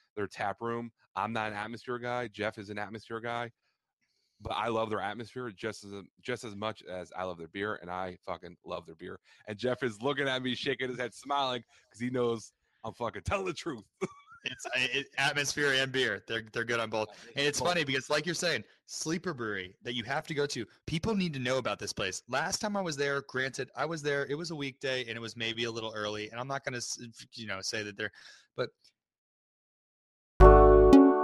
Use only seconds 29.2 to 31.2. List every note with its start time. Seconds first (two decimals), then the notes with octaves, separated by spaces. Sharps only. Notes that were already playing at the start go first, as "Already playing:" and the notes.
30.40 G#1 A3 D4 F#4
30.93 C#4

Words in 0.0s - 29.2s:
their tap room i'm not an atmosphere guy jeff is an atmosphere guy but i love their atmosphere just as just as much as i love their beer and i fucking love their beer and jeff is looking at me shaking his head smiling because he knows i'm fucking telling the truth it's it, atmosphere and beer. They're they're good on both. And it's funny because, like you're saying, sleeper brewery that you have to go to. People need to know about this place. Last time I was there, granted, I was there. It was a weekday and it was maybe a little early. And I'm not going to, you know, say that they're, but